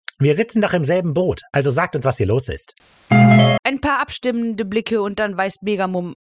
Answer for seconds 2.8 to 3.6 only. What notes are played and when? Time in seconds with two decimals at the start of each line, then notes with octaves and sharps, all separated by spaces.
3.11 B2 G#3 F5
3.31 E5
3.39 C#5 D#5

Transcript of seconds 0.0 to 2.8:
Wir sitzen doch im selben Boot, also sagt uns, was hier los ist.